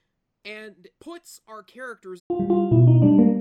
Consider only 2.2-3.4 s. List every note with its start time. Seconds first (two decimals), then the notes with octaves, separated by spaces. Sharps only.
2.30 F4
2.40 G3
2.50 F4
2.71 B2 E4
2.87 D#4
3.02 G3 D4
3.19 A#3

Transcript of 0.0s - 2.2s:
and puts our characters